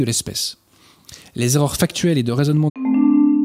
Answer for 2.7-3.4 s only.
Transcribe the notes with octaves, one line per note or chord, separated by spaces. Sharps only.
C4
A3
D4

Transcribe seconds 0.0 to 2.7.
de l'espèce. Les erreurs factuelles et de raisonnement